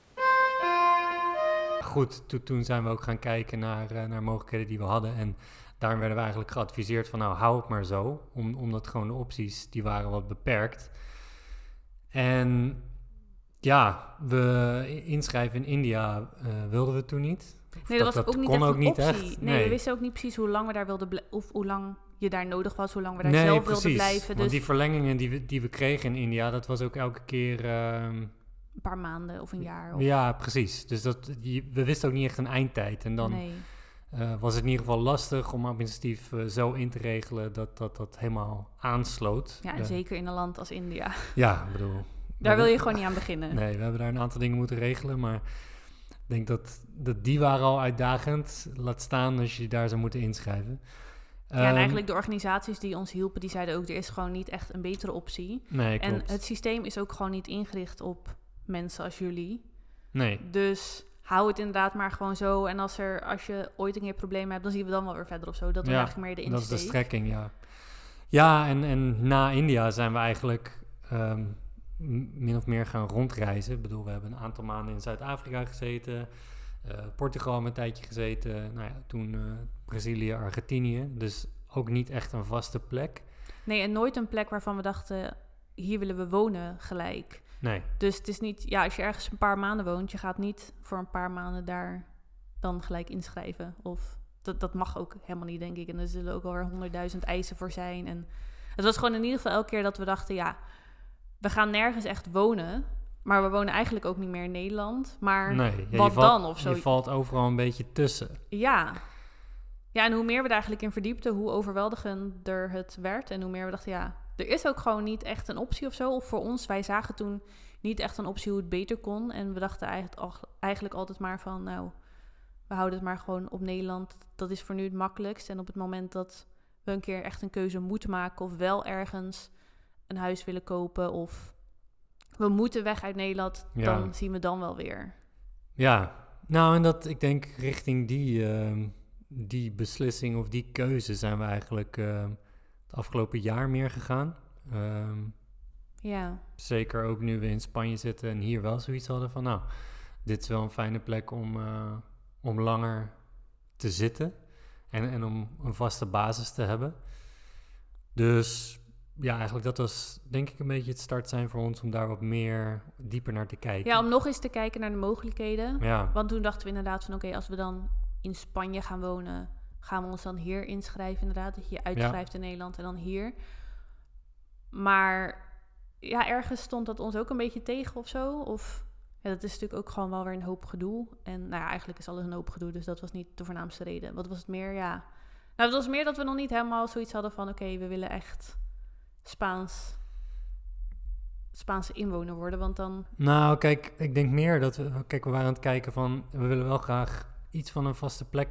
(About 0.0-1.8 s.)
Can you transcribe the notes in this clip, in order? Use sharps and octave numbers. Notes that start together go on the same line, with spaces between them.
C5
F4
D#5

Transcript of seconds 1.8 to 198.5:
goed, to- toen zijn we ook gaan kijken naar, eh, naar mogelijkheden die we hadden. En daarom werden we eigenlijk geadviseerd van nou, hou het maar zo. Om, omdat gewoon de opties, die waren wat beperkt. En ja, we inschrijven in India eh, wilden we toen niet. Of Nee, dat, was ook niet kon echt ook een niet echt. Nee, we wisten ook niet precies hoe lang we daar wilden ble- of hoe lang je daar nodig was, hoe lang we daar nee, zelf precies. wilden blijven. Want Dus die verlengingen die we, die we kregen in India, dat was ook elke keer... ehm, een paar maanden of een jaar. Of... Ja, precies. Dus dat, die- we wisten ook niet echt een eindtijd. En dan nee. eh, was het in ieder geval lastig om administratief eh, zo in te regelen dat dat, dat helemaal aansloot. Ja, en Eh, zeker in een land als India. Ja, ik bedoel... Daar wil je gewoon niet aan beginnen. Nee, we hebben daar een aantal dingen moeten regelen, maar ik denk dat, dat die waren al uitdagend. Laat staan als je daar zou moeten inschrijven. Ja, en Ehm, eigenlijk de organisaties die ons hielpen, die zeiden ook, er is gewoon niet echt een betere optie. Nee, En het systeem is ook gewoon niet ingericht op mensen als jullie. Nee, Dus hou het inderdaad maar gewoon zo. En als, er, als je ooit een keer problemen hebt, dan zien we dan wel weer verder of zo. Dat was Ja, eigenlijk meer de dat insteek. is de strekking, ja. Ja, en, en na India zijn we eigenlijk ehm, min of meer gaan rondreizen. Ik bedoel, we hebben een aantal maanden in Zuid-Afrika gezeten. eh, Portugal een tijdje gezeten. Nou ja, toen eh, Brazilië, Argentinië. Dus ook niet echt een vaste plek. Nee, en nooit een plek waarvan we dachten, hier willen we wonen gelijk. Nee, Dus het is niet, ja, als je ergens een paar maanden woont, je gaat niet voor een paar maanden daar dan gelijk inschrijven. Of dat, dat mag ook helemaal niet, denk ik. En er zullen ook alweer honderdduizend eisen voor zijn. En het was gewoon in ieder geval elke keer dat we dachten, ja, we gaan nergens echt wonen. Maar we wonen eigenlijk ook niet meer in Nederland. Maar nee. Ja, wat valt, dan of zo? Je valt overal een beetje tussen. ja. Ja, en hoe meer we daar eigenlijk in verdiepten, hoe overweldigender het werd. En hoe meer we dachten, ja, er is ook gewoon niet echt een optie of zo. Of voor ons, wij zagen toen niet echt een optie hoe het beter kon. En we dachten eigenlijk, eigenlijk altijd maar van, nou, we houden het maar gewoon op Nederland. Dat is voor nu het makkelijkst. En op het moment dat we een keer echt een keuze moeten maken... of wel ergens een huis willen kopen of we moeten weg uit Nederland... Ja. dan zien we dan wel weer. Ja, nou en dat, ik denk richting die, ehm, die beslissing of die keuze zijn we eigenlijk ehm, het afgelopen jaar meer gegaan. Ehm, Ja, zeker ook nu we in Spanje zitten en hier wel zoiets hadden van, nou, dit is wel een fijne plek om, eh, om langer te zitten en, en om een vaste basis te hebben. Dus ja, eigenlijk dat was denk ik een beetje het start zijn voor ons om daar wat meer dieper naar te kijken. ja om nog eens te kijken naar de mogelijkheden. ja. Want toen dachten we inderdaad van oké, als we dan in Spanje gaan wonen, gaan we ons dan hier inschrijven inderdaad. Dat je je uitschrijft in Nederland en dan hier. Maar ja, ergens stond dat ons ook een beetje tegen of zo. Of ja, dat is natuurlijk ook gewoon wel weer een hoop gedoe. En nou ja, eigenlijk is alles een hoop gedoe, dus dat was niet de voornaamste reden. Wat was het meer? Ja, nou, het was meer dat we nog niet helemaal zoiets hadden van oké, we willen echt Spaans, Spaanse inwoner worden. Want dan, Nou, kijk, ik denk meer dat we... Kijk, we waren aan het kijken van... We willen wel graag iets van een vaste plek